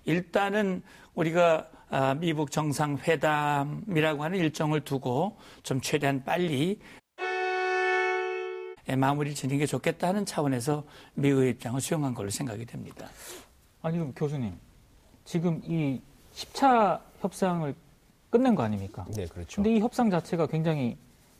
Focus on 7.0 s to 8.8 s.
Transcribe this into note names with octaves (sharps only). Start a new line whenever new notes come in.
F#4 A4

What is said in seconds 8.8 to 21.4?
마무리를 짓는 게 좋겠다 하는 차원에서 미국의 입장을 수용한 걸로 생각이 됩니다. 아니, 그럼 교수님, 지금 이 10차 협상을 끝낸 거 아닙니까? 네, 그렇죠. 근데 이 협상 자체가 굉장히